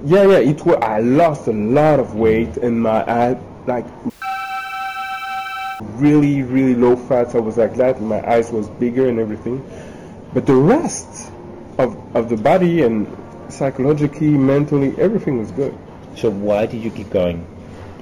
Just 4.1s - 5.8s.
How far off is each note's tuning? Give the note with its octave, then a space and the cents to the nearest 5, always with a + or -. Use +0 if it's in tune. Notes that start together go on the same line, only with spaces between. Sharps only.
G5 -25 E6 +0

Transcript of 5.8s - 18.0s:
really really low fats i was like that my eyes was bigger and everything but the rest of of the body and psychologically mentally everything was good So why did you keep going?